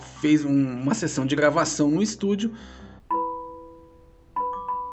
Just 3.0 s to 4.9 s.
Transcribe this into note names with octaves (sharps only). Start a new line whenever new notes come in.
E4 B4 B5
D4 B4 B5
D6
B5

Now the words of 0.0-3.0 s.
fez um, uma sessão de gravação no estúdio,